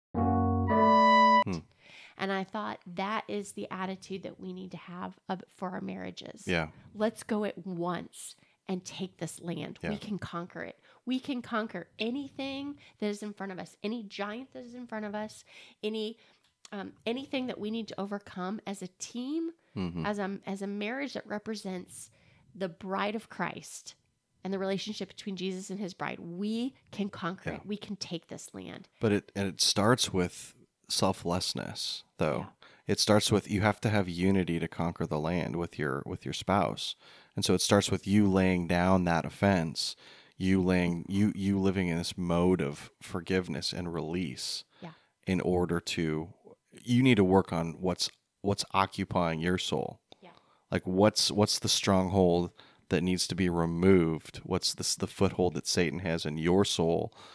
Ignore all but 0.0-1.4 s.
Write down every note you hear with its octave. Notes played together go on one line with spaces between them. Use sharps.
F#2 A#3 F#4
A3 D5 B5